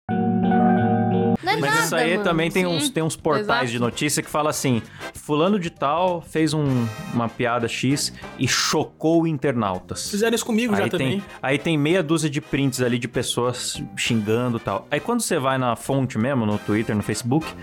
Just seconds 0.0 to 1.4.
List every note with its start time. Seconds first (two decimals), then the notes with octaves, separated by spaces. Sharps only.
0.09 A2 F#3 A#3 F#5
0.43 A2 F#3 A#3 G5
0.51 F#5
0.60 D#5
0.69 G5
0.76 A2 F#3 A#3 F#5
1.11 A2 F#3 A#3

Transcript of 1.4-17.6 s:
Não é Mas nada, isso aí mano. também tem uns, tem uns portais Exato. de notícia que fala assim: Fulano de Tal fez um, uma piada X e chocou internautas. Fizeram isso comigo aí já tem, também. Aí tem meia dúzia de prints ali de pessoas xingando e tal. Aí quando você vai na fonte mesmo, no Twitter, no Facebook,